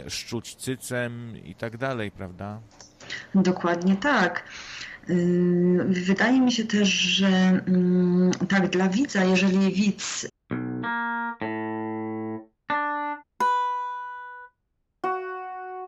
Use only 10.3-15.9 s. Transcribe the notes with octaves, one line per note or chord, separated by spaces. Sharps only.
B1
A#3
A2
D4
B4
F#4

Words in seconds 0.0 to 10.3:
szczuć cycem i tak dalej, prawda? Dokładnie tak. Wydaje mi się też, że tak dla widza, jeżeli widz